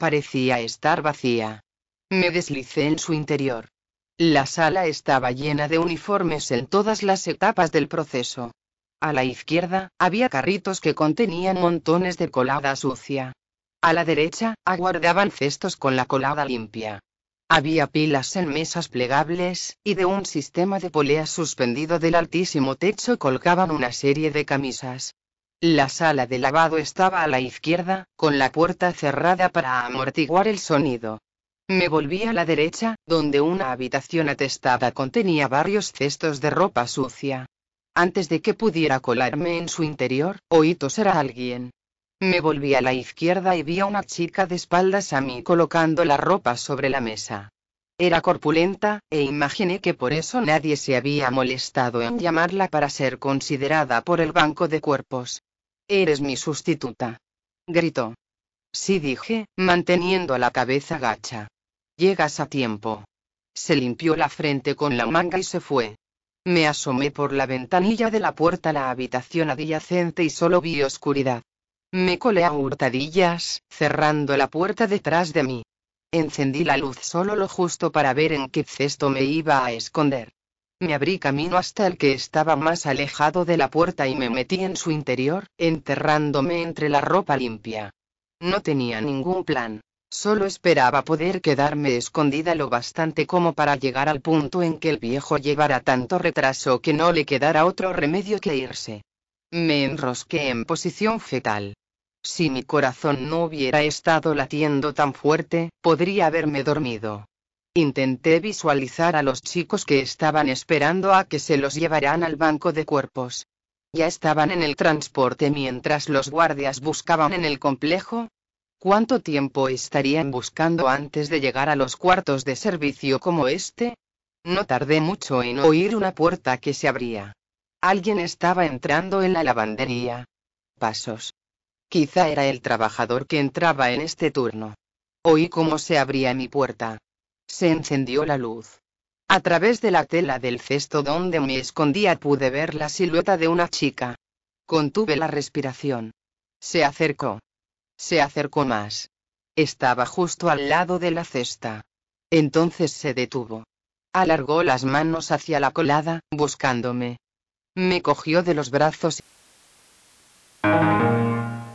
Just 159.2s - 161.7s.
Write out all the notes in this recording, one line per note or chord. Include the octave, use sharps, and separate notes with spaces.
G#2
E3
G#2
G#3
A#2